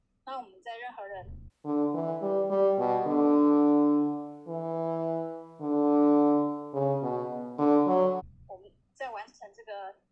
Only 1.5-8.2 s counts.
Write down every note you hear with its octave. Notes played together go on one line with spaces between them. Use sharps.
D3
E3
G3
G3
B2
D3
E3
D3
C#3
B2
D3
F#3